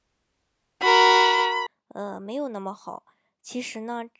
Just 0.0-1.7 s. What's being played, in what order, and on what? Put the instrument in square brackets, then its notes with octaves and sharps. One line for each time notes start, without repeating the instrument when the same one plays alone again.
[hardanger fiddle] F#4 A#4 [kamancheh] B5